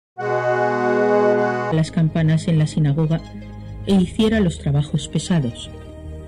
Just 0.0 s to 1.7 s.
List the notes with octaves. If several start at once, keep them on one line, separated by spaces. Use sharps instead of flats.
B2 G#3 F#4 F#5
F#4 F#5